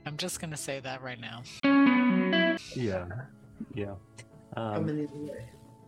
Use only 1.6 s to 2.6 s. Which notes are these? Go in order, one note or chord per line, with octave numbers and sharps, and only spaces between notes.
C#4
B3
F#3
E4